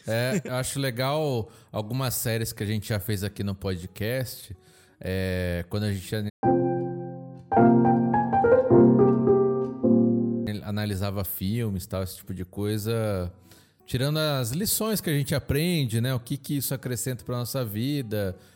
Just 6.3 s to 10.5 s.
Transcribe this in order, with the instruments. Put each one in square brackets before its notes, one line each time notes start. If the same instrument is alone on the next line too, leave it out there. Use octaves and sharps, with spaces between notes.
[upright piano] C3 F3 C4 G5
G5
C3 F3 A#3 F5
G5
G#5
G5
A#4
C5
C3 G3 A#3 F4
G4
G4
A#2 G3 C4